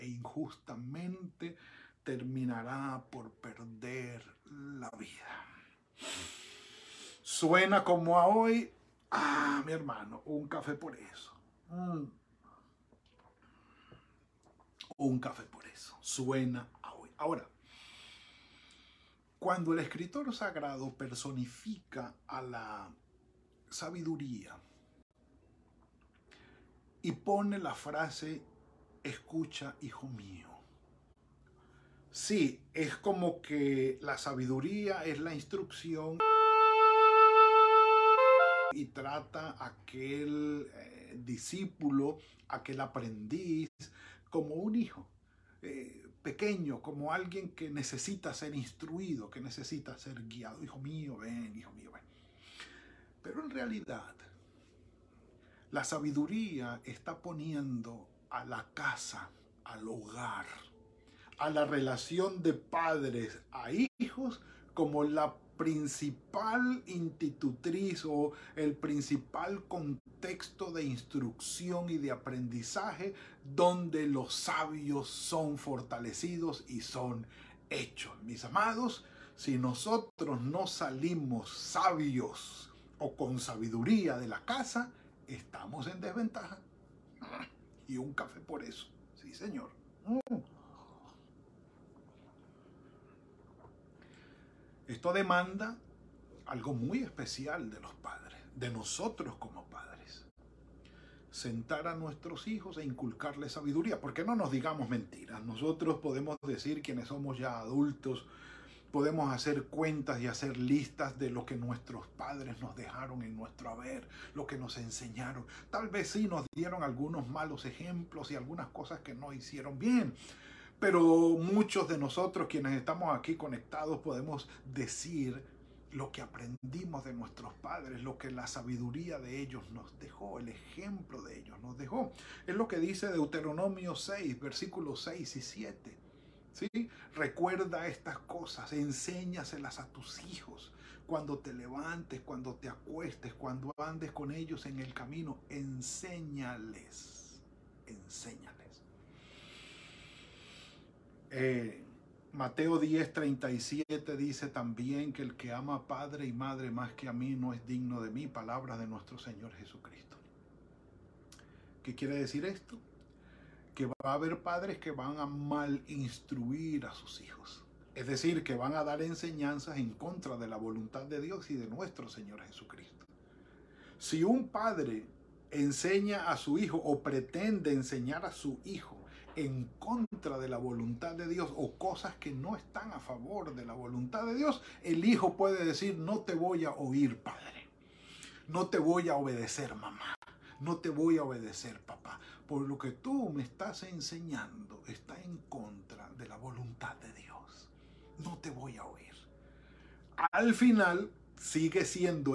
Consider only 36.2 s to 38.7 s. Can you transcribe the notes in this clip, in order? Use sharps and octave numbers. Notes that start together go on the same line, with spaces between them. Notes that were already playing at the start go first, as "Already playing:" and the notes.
Already playing: A4
C5
F5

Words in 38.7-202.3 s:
y trata a aquel eh, discípulo, aquel aprendiz, como un hijo eh, pequeño, como alguien que necesita ser instruido, que necesita ser guiado. Hijo mío, ven, hijo mío, ven. Pero en realidad, la sabiduría está poniendo a la casa al hogar, a la relación de padres a hijos como la principal institutriz o el principal contexto de instrucción y de aprendizaje donde los sabios son fortalecidos y son hechos. Mis amados, si nosotros no salimos sabios o con sabiduría de la casa, estamos en desventaja. Y un café por eso. Sí, Señor. Mm. Esto demanda algo muy especial de los padres, de nosotros como padres. Sentar a nuestros hijos e inculcarles sabiduría, porque no nos digamos mentiras. Nosotros podemos decir quienes somos ya adultos, podemos hacer cuentas y hacer listas de lo que nuestros padres nos dejaron en nuestro haber, lo que nos enseñaron. Tal vez sí nos dieron algunos malos ejemplos y algunas cosas que no hicieron bien. Pero muchos de nosotros quienes estamos aquí conectados podemos decir lo que aprendimos de nuestros padres, lo que la sabiduría de ellos nos dejó, el ejemplo de ellos nos dejó. Es lo que dice Deuteronomio 6, versículos 6 y 7. Recuerda estas cosas, enséñaselas a tus hijos. Cuando te levantes, cuando te acuestes, cuando andes con ellos en el camino, enséñales, enséñales. Eh, Mateo 10, 37 dice también que el que ama a padre y madre más que a mí no es digno de mí, palabras de nuestro Señor Jesucristo. ¿Qué quiere decir esto? Que va a haber padres que van a mal instruir a sus hijos. Es decir, que van a dar enseñanzas en contra de la voluntad de Dios y de nuestro Señor Jesucristo. Si un padre enseña a su hijo o pretende enseñar a su hijo en contra de la voluntad de Dios o cosas que no están a favor de la voluntad de Dios, el hijo puede decir, no te voy a oír, padre. No te voy a obedecer, mamá no te voy a obedecer, papá, por lo que tú me estás enseñando está en contra de la voluntad de Dios. No te voy a oír. Al final sigue siendo